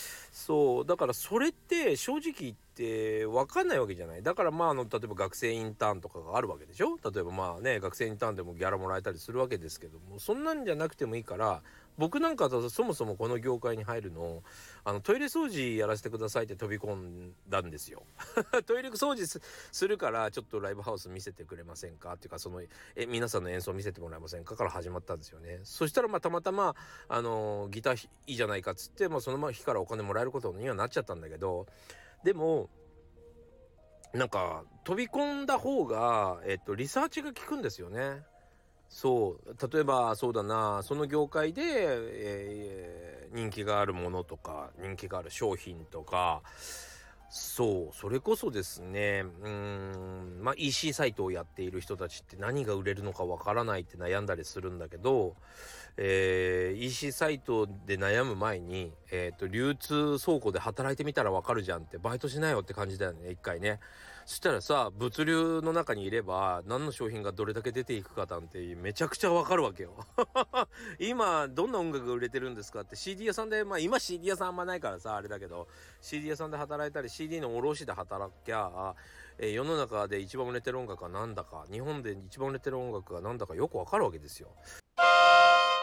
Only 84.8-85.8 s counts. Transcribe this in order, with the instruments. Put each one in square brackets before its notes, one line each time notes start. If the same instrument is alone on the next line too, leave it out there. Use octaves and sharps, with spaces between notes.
[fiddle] C5 D#5 [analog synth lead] F5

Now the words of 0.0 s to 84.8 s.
そう、だからそれって正直言って、って分かんないわけじゃない。だからまああの例えば学生インターンとかがあるわけでしょ？例えばまあね学生インターンでもギャラもらえたりするわけですけどもそんなんじゃなくてもいいから僕なんかだそもそもこの業界に入るのあのトイレ掃除やらせてくださいって飛び込んだんですよ。トイレ掃除するからちょっとライブハウス見せてくれませんか？っていうかそのえ皆さんの演奏見せてもらえませんか？から始まったんですよね。そしたらまあたまたまあのギターいいじゃないかっつって、まあ、その日からお金もらえることにはなっちゃったんだけどでもなんか飛び込んだ方が、えっと、リサーチが効くんですよね。そう例えばそうだなその業界で、えー、人気があるものとか人気がある商品とか そうそれこそですねうーんまあ EC サイトをやっている人たちって何が売れるのかわからないって悩んだりするんだけど、えー、EC サイトで悩む前に、えーと、流通倉庫で働いてみたらわかるじゃんってバイトしないよって感じだよね一回ね。そしたらさ物流の中にいれば何の商品がどれだけ出ていくかなんてめちゃくちゃわかるわけよ 今どんな音楽が売れてるんですかって CD 屋さんでまあ今 CD 屋さんあんまないからさあれだけど CD 屋さんで働いたり CD の卸で働きゃ、えー、世の中で一番売れてる音楽は何だか。日本で一番売れてる音楽が何だかよくわかるわけですよ。